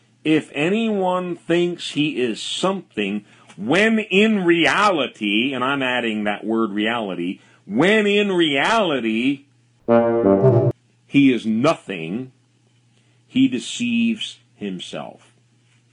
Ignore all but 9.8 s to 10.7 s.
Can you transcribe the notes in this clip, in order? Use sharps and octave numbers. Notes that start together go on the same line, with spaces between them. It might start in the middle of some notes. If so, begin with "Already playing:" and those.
A#2
G2
C3
A#2